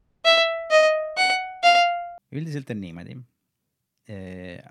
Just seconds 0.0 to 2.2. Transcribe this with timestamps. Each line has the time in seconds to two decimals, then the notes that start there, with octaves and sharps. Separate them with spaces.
0.25 E5
0.71 D#5
1.18 F#5
1.63 F5